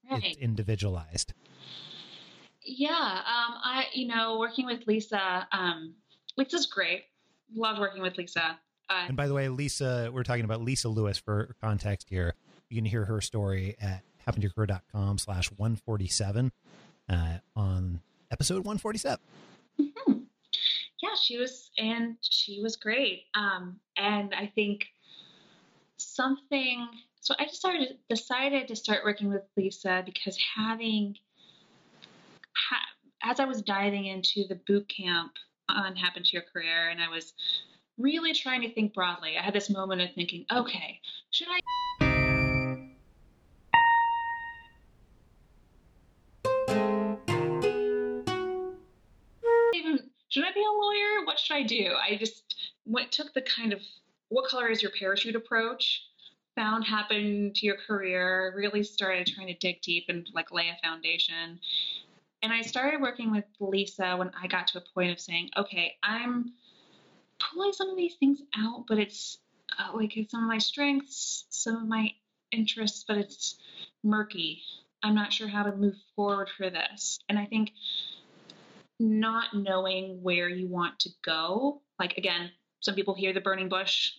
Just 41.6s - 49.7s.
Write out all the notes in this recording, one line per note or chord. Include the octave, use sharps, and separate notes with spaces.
B5
G#1 C#2 C3 D#3 D#4 D7
A#5
C5
G#3 A3 C4
C3 D#3 F4
B3 G#4
F#4
A#4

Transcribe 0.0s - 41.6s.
right. it's individualized. Yeah um i you know working with lisa um lisa's great. Loved working with lisa. Uh, and by the way lisa we're talking about lisa lewis for context here. You can hear her story at happentoyourcareer.com slash 147 uh, on episode 147 mm-hmm. Yeah, she was, and she was great. Um, and I think something, so I just started, decided to start working with Lisa because having, ha, as I was diving into the boot camp on Happen to Your Career, and I was really trying to think broadly, I had this moment of thinking, okay, should I